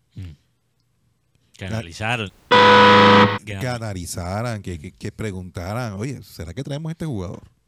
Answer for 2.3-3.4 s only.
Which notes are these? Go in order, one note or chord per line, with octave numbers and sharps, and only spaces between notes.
G#2 B4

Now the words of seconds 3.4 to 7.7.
Que, Que analizaran, que, que- que preguntaran, oye, ¿será que traemos este jugador?